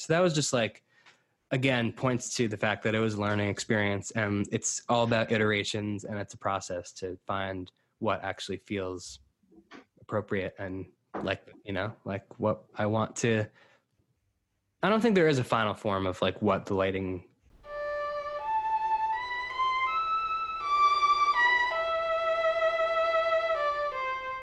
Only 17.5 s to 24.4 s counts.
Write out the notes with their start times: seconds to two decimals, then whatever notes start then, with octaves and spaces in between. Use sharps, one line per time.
17.67 D5
18.42 A5
19.15 B5
19.53 C6
19.89 E6
20.63 D6
21.36 B5
21.74 E5
23.57 D5
23.95 C5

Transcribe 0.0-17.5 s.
So that was just like again points to the fact that it was a learning experience and it's all about iterations and it's a process to find what actually feels appropriate and like you know like what i want to i don't think there is a final form of like what the lighting